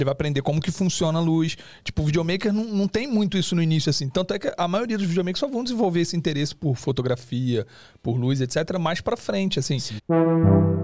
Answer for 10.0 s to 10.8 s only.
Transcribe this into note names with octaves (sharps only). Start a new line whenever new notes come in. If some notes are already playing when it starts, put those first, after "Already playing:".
E3
E3
G2